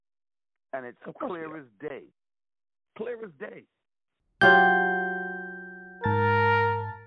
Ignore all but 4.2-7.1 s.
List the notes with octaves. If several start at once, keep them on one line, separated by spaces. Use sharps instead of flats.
F#3 F4 G4 G6
G#2 A#4 A5 A6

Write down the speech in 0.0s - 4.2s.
and it's Of course we clear as day. Clear as day.